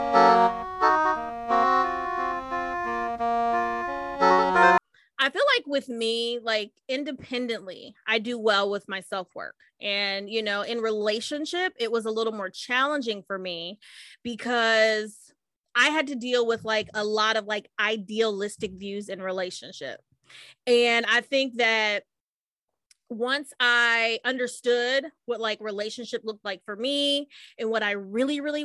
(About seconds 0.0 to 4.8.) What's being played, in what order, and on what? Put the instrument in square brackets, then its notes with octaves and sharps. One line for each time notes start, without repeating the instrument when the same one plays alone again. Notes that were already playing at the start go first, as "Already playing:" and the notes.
Already playing: [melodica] A#3 C#4
F#3 A4
F#4
D#4 A4
F#4
A#3
C4 F#4
F4
C4
F4
A#3
A#3
F4
C#4
F#3 A4
F#4
A4
F4 A#4
C5